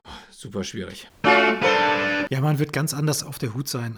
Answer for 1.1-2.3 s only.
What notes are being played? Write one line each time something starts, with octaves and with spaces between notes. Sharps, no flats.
A3 C#4 F4 F#4
A#3 D4 A4 B4 C5